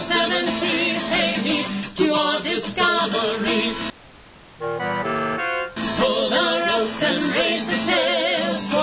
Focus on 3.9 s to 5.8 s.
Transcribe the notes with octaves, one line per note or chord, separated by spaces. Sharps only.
A#2 D#3
A#2 E3 G3 B3 F#5 B5
A2 C3 D#3 A#3 G4 A4
F4 F#4 C5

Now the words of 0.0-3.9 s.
seven seas they lead to our discovery.